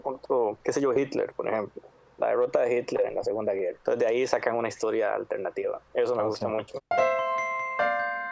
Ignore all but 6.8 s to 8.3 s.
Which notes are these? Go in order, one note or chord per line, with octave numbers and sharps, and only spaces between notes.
F5
C5 E5 C7
C6
C7
C7
D5 F5 G6
G6